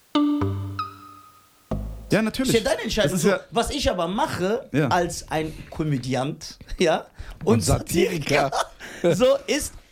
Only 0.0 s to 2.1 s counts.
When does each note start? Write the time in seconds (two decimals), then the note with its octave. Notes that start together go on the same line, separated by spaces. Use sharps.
0.15 D4
0.41 G2
0.79 D#6
1.71 G#1